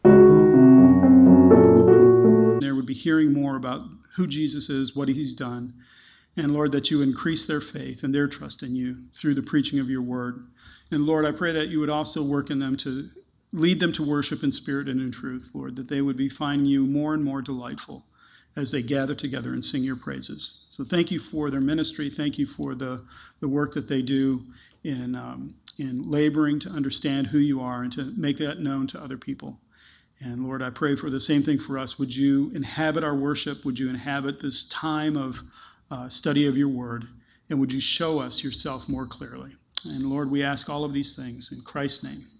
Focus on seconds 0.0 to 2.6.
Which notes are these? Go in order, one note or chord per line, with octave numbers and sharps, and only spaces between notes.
C#2 F#4
D#3
C3
F#2
C4
F#2
A#2 A4
A#2
F#4
A#2
A3